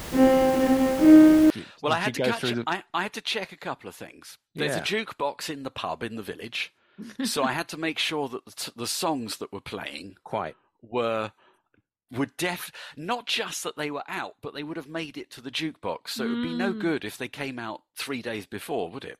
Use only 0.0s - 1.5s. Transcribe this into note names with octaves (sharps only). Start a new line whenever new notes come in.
C4
C4
D#4